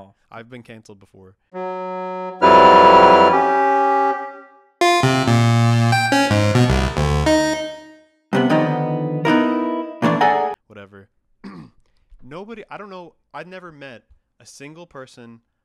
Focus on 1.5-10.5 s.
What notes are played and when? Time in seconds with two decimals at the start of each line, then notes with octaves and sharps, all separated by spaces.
1.54 F#3
2.42 F2 F#3 G3 E4 B4 F6
3.32 C#4 G4
4.81 F4
5.03 C3
5.28 A#2
5.92 G5
6.12 C#4
6.30 G#2
6.55 B2
6.69 C2
6.97 D2
7.26 D#4
8.33 G2 C3 B3
8.50 D3 D#3 F3 B3 D#4
9.25 B3 D#4 E4 A#4
10.02 A#2 E3 A3 D4
10.21 G#4 A4 D5 F#5 G#5 A#5